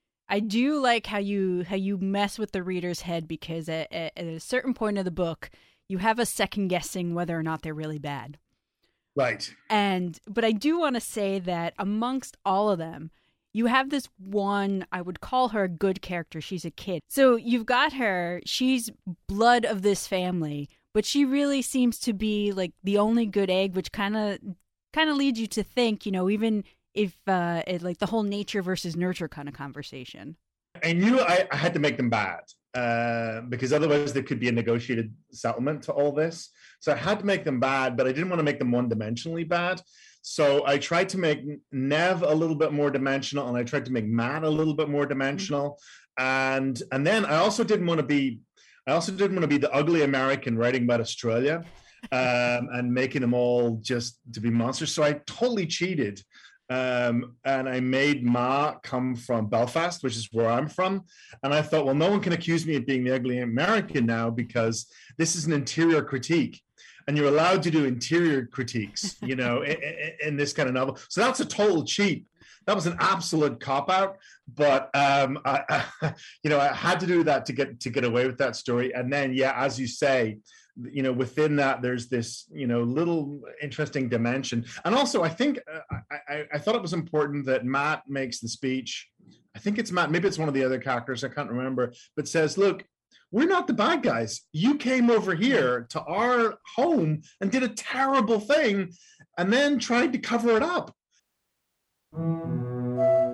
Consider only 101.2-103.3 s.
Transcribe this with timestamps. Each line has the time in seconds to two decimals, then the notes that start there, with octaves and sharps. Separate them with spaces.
102.17 E3
102.52 B2
102.97 E5